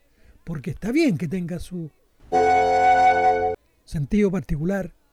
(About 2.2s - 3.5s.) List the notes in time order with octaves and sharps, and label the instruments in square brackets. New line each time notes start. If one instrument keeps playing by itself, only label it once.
[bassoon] F2 [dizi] F#5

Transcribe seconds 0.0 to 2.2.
Porque está bien que tenga su